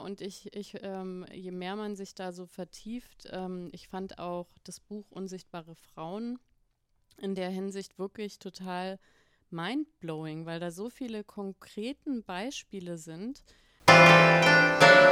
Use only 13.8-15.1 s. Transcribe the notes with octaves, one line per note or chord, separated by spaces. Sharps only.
E3 G3 C4 F4
G4 A4
D4 G5
F#3 A#3 D4 E4